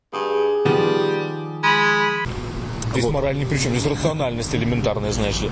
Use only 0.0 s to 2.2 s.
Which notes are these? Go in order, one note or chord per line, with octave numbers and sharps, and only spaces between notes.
G2 G#4
D#3 F3 G3 B3
G#3 B5